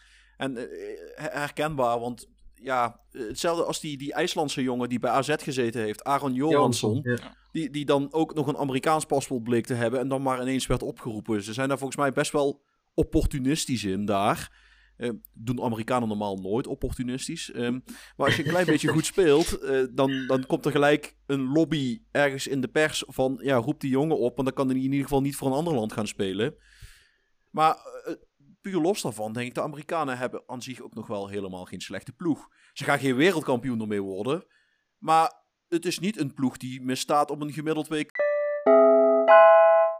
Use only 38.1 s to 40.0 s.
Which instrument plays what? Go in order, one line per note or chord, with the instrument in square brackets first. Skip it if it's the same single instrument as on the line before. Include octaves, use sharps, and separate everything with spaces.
[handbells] D5 B6
C4 G#4 E5
E5 G#5 C6 F#6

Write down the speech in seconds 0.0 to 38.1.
en herkenbaar, want ja, hetzelfde als die, die IJslandse jongen die bij AZ gezeten heeft, Aaron Johansson. Ja. Die, die dan ook nog een Amerikaans paspoort bleek te hebben en dan maar ineens werd opgeroepen. Ze zijn daar volgens mij best wel opportunistisch in daar. Uh, doen Amerikanen normaal nooit opportunistisch. Um, maar als je een klein beetje goed speelt, uh, dan, dan komt er gelijk een lobby ergens in de pers van... ja, roep die jongen op, want dan kan hij in ieder geval niet voor een ander land gaan spelen. Maar uh, puur los daarvan denk ik, de Amerikanen hebben aan zich ook nog wel helemaal geen slechte ploeg. Ze gaan geen wereldkampioen ermee worden. Maar het is niet een ploeg die misstaat op een gemiddeld WK.